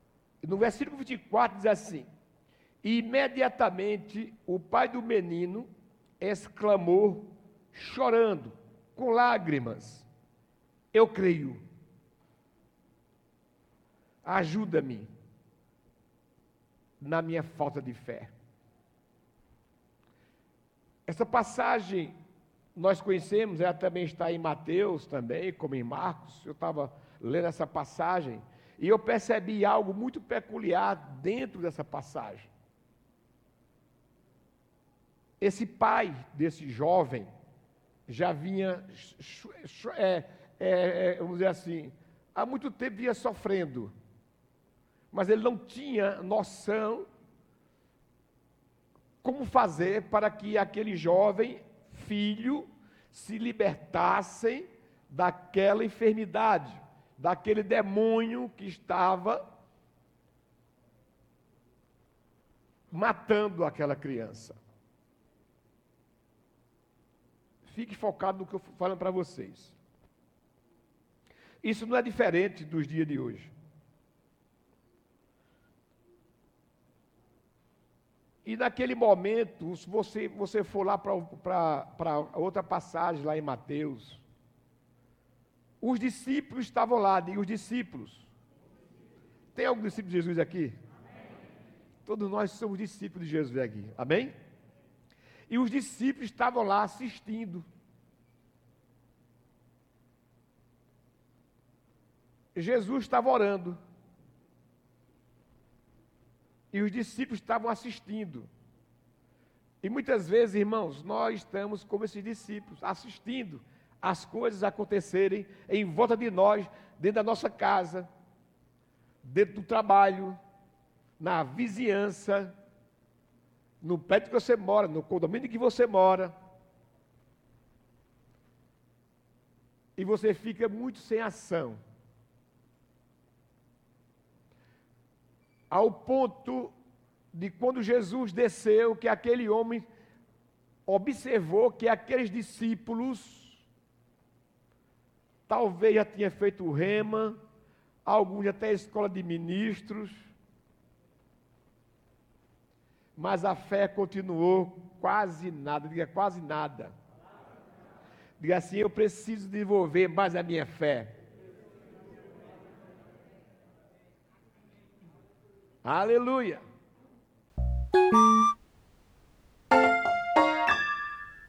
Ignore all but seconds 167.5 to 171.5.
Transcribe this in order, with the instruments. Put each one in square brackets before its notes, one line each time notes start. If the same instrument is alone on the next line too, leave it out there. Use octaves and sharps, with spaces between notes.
[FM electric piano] B1
[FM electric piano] F#4 F#5 G#6 [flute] G#5
[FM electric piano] A3 A#5 [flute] D6
[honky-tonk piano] C4 A4 F5 A5 F6
F5
F5
D#4 C#5 F5 A#5
D6 G#6 A6 E7